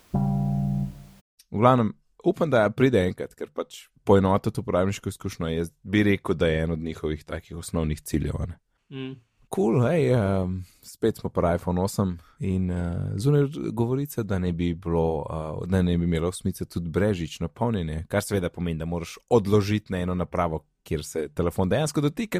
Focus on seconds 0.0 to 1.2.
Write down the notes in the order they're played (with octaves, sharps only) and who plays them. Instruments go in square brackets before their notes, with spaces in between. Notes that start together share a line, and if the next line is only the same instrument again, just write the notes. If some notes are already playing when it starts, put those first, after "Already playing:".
[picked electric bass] D#1 C#3 G3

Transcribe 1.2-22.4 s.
V glavnem, upam, da pride enkrat, ker pač poenotiti uporabniško izkušnjo. Jaz bi rekel, da je en od njihovih takih osnovnih ciljev. Mm. Cool, hej, um, spet smo pa iPhone 8 in uh, zunaj govorice, da ne bi bilo, uh, da ne bi imelo smisla tudi brežično polnjenje, kar seveda pomeni, da moraš odložiti na eno napravo, kjer se telefon dejansko dotika